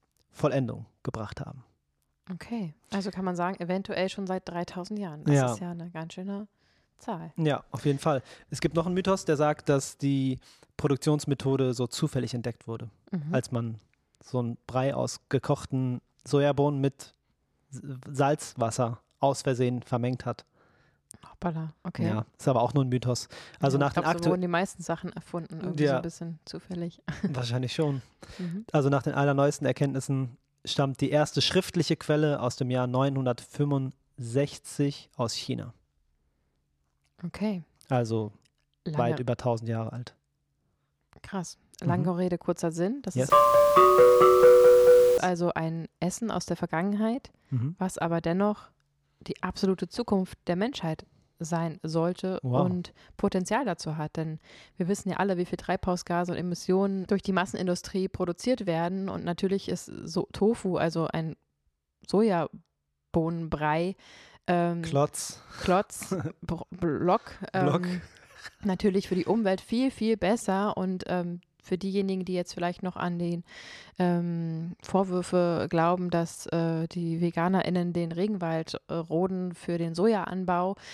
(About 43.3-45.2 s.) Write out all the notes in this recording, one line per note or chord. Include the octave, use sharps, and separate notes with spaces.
D5 C6 D6
D5
F#4 C#6 D#6
B4
F#4 D6 E6
B4
B4
B4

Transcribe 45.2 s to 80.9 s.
ist also ein Essen aus der Vergangenheit, mhm. was aber dennoch die absolute Zukunft der Menschheit sein sollte wow. und Potenzial dazu hat. Denn wir wissen ja alle, wie viel Treibhausgase und Emissionen durch die Massenindustrie produziert werden. Und natürlich ist so Tofu, also ein Sojabohnenbrei, ähm, Klotz, Klotz, Block, ähm, Block, natürlich für die Umwelt viel, viel besser und ähm, für diejenigen, die jetzt vielleicht noch an den ähm, Vorwürfe glauben, dass äh, die VeganerInnen den Regenwald äh, roden für den Sojaanbau.